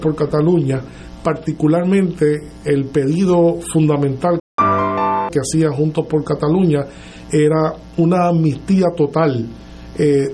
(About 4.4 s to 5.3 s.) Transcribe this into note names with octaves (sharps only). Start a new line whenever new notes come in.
G1 G2 G3 D6
C6
A5